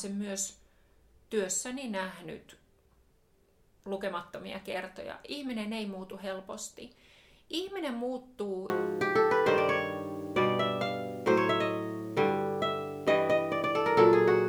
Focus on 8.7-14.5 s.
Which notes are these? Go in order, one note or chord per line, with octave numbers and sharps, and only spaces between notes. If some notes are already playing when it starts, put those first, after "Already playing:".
Already playing: G#2 F3 F#4
G4
A4
B4
G2 D#3 G3 C5
D5
C#5
B2 G3 D5
E5
F5
A2 F#3 C5
C#5
E5
D#5
G2 D3 G3
E5
G2 E3 G3 D#5
D#5
D5
D5
A4
A#4
A#2 F#3 A4
G#4
F#4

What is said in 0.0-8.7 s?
sen myös työssäni nähnyt lukemattomia kertoja. Ihminen ei muutu helposti. Ihminen muuttuu